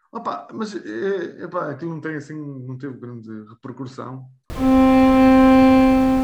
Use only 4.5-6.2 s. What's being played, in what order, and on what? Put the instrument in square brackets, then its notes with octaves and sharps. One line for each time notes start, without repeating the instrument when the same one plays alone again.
[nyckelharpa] C4